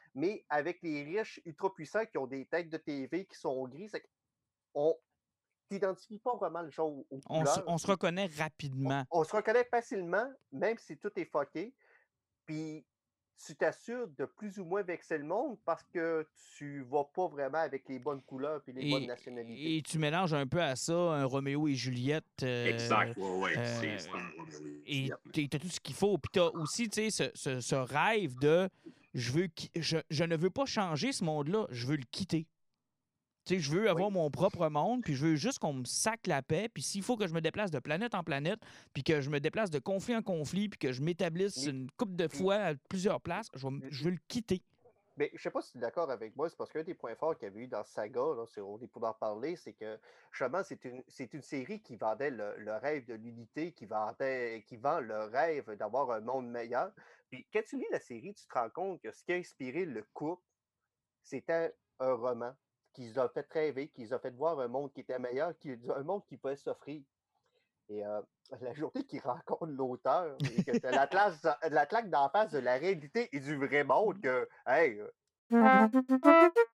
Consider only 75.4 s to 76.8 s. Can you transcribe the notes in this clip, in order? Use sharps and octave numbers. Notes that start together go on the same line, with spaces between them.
A#3
A3 C4
G3
A3
C4
C4
D4 E4
F4
A#4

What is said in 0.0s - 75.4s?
mais avec les riches ultra puissants qui ont des têtes de TV qui sont gris. On n'identifie pas vraiment le genre on se, on se, reconnaît rapidement. On, on, se reconnaît facilement, même si tout est fucké. Puis tu t'assures de plus ou moins vexer le monde parce que tu vas pas vraiment avec les bonnes couleurs et les bonnes nationalités. Et tu mélanges un peu à ça un Roméo et Juliette. Euh, exact, oui, euh, Et tu as tout ce qu'il faut. Puis tu as aussi ce, ce, ce, rêve de je, veux, je, je ne veux pas changer ce monde-là, je veux le quitter je veux avoir mon propre monde, puis je veux juste qu'on me sac la paix. Puis s'il faut que je me déplace de planète en planète, puis que je me déplace de conflit en conflit, puis que je m'établisse une couple de fois à plusieurs places, je, veux le quitter. Mais je sais pas si tu es d'accord avec moi, c'est parce qu'un des points forts qu'il y avait eu dans Saga, là, on est pour en parler, c'est que justement, c'est une, une, série qui vendait le, rêve de l'unité, qui, vendait, qui vend le rêve d'avoir un monde meilleur. Puis quand tu lis la série, tu te rends compte que ce qui a inspiré le couple, c'était un roman qui les a fait rêver, qui les a fait voir un monde qui était meilleur, qui, un monde qui pouvait s'offrir. Et euh, la journée qu'il rencontre l'auteur, et que la, la claque d'en face de la réalité et du vrai monde, que, hey,